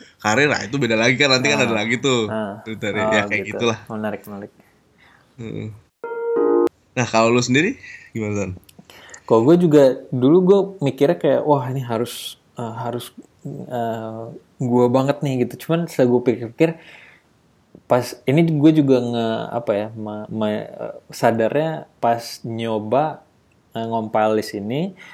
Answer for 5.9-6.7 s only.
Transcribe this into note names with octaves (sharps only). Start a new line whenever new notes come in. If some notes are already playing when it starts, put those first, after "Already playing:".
A#4
D4 F4 G#4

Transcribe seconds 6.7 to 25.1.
nah kalau lu sendiri gimana Tan? Kalau gue juga dulu gue mikirnya kayak wah ini harus uh, harus uh, gue banget nih gitu. Cuman setelah gue pikir-pikir pas ini gue juga nge apa ya ma- uh, sadarnya pas nyoba uh, ngompil list ini